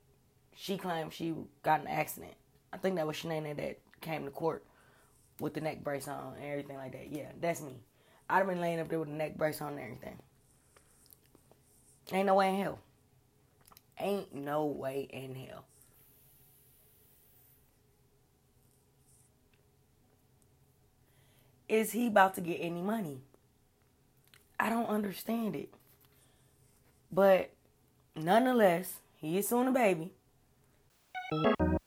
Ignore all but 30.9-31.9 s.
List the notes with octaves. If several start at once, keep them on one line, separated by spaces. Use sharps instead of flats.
F#5
D#3 E6
A3 B3 G#4 C#5 E5
E2 F#3 D#4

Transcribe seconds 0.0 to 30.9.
she claimed she got an accident. I think that was Shanae that came to court with the neck brace on and everything like that. Yeah, that's me. I'd have been laying up there with a neck brace on and everything. Ain't no way in hell. Ain't no way in hell. Is he about to get any money? I don't understand it. But nonetheless, he is soon a baby